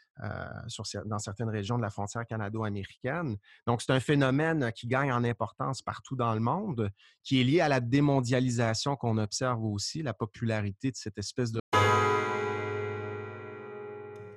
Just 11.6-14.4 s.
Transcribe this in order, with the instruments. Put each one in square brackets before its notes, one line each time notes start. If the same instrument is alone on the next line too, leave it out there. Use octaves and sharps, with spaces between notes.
[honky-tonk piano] G#2 B5 [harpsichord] B2 A3 C4 [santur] G#4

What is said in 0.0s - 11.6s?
euh, sur, dans certaines régions de la frontière canado-américaine. Donc, c'est un phénomène qui gagne en importance partout dans le monde, qui est lié à la démondialisation qu'on observe aussi, la popularité de cette espèce de